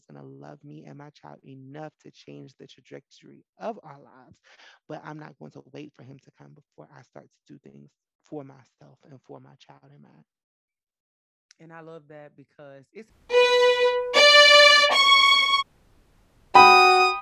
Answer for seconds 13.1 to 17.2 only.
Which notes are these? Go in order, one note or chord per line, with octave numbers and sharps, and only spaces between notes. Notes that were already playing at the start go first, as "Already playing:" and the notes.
B4
D5
C#6
F#4 G5 B5 D#6